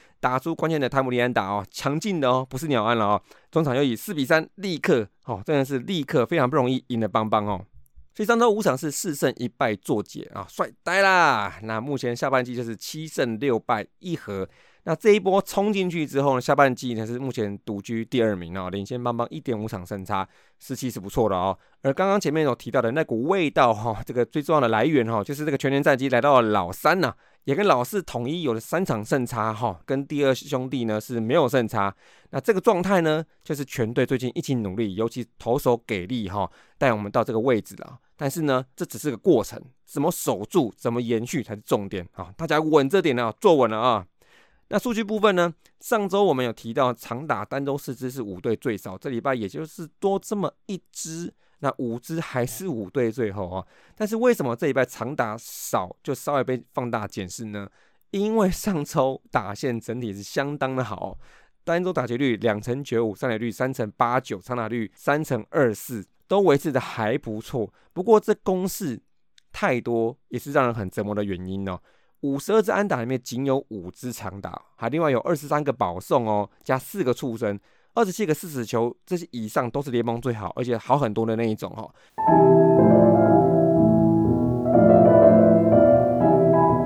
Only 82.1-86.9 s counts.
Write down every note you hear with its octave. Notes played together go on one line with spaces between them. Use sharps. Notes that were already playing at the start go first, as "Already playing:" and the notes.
A5
C3 E3 E5 G#5
A2 F3 C5
D5
E5
F5
C3 E3 E5 G#5
A2 E3
B2
E5
A2 F3 D5 F5
C5 E5
B4 D5
A2 F3 C5 E5
B2 D5 F5
C3 E3 E5 G#5
G#5 B5
B2